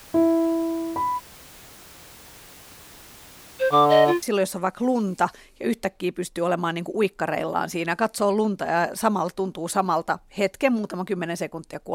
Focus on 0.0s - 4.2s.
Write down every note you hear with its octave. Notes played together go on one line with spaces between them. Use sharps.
E4
B5
C5
D3 D6
D#5
F4